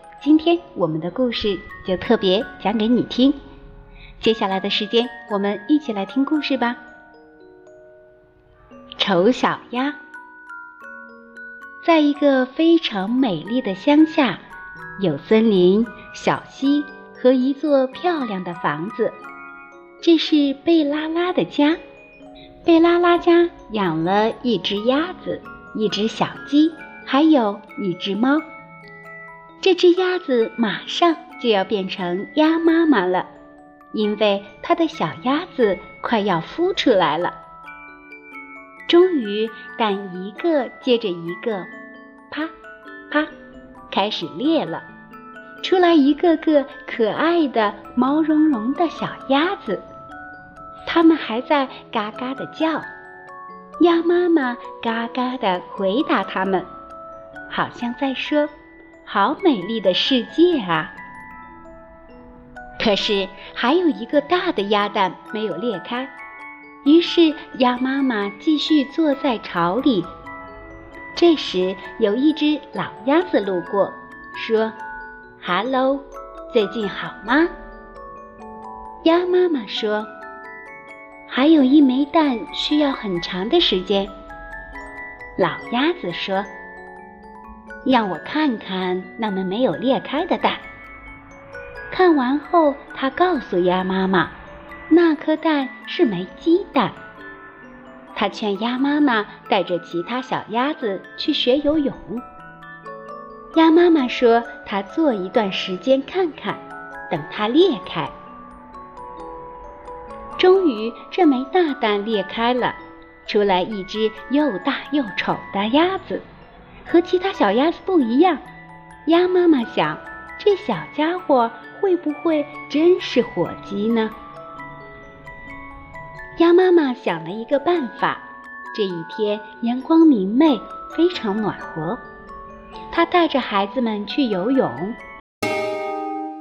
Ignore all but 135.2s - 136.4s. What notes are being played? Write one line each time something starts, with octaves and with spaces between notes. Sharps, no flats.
D#4 G4 G#4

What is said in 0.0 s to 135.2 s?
今天我们的故事就特别讲给你听。接下来的时间，我们一起来听故事吧。丑小鸭，在一个非常美丽的乡下。有森林、小溪和一座漂亮的房子，这是贝拉拉的家。贝拉拉家养了一只鸭子、一只小鸡，还有一只猫。这只鸭子马上就要变成鸭妈妈了，因为它的小鸭子快要孵出来了。终于，蛋一个接着一个，啪，啪。开始裂了，出来一个个可爱的毛茸茸的小鸭子，它们还在嘎嘎的叫，鸭妈妈嘎嘎的回答它们，好像在说：“好美丽的世界啊！”可是还有一个大的鸭蛋没有裂开，于是鸭妈妈继续坐在巢里。这时，有一只老鸭子路过，说哈喽，最近好吗？”鸭妈妈说：“还有一枚蛋需要很长的时间。”老鸭子说：“让我看看那枚没有裂开的蛋。”看完后，他告诉鸭妈妈：“那颗蛋是枚鸡蛋。”他劝鸭妈妈带着其他小鸭子去学游泳。鸭妈妈说：“她坐一段时间看看，等它裂开。”终于，这枚大蛋裂开了，出来一只又大又丑的鸭子，和其他小鸭子不一样。鸭妈妈想：这小家伙会不会真是火鸡呢？鸭妈妈想了一个办法。这一天阳光明媚，非常暖和。她带着孩子们去游泳，